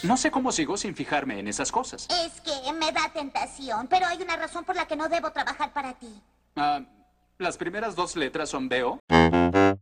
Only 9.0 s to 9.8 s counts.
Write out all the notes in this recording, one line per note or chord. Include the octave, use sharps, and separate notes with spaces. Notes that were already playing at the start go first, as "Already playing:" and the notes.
E2
F2
G2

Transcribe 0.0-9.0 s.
No sé cómo sigo sin fijarme en esas cosas. Es que me da tentación, pero hay una razón por la que no debo trabajar para ti. Ah, las primeras dos letras son BO.